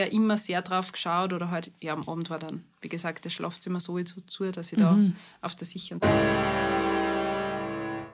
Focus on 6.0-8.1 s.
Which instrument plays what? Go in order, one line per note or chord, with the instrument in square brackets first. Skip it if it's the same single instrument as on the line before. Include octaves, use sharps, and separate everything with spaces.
[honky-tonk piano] C#2 A2 G#3 [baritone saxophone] G3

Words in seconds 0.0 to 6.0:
ja immer sehr drauf geschaut oder halt, ja, am Abend war dann, wie gesagt, das Schlafzimmer sowieso zu, dass ich da Mhm. auf der sicheren